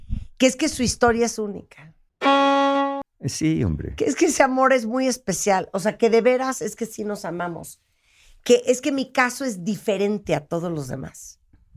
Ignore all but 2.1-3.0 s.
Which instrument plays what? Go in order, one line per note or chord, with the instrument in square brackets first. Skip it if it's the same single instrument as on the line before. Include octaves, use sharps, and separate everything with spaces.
[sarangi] C#4